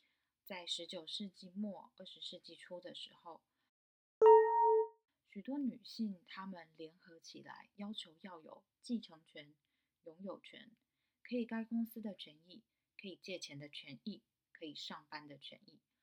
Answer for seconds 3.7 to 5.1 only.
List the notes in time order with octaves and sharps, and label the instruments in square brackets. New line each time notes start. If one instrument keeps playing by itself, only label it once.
[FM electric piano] A4 A#5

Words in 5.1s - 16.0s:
许多女性，她们联合起来，要求要有继承权、拥有权，可以该公司的权益，可以借钱的权益，可以上班的权益，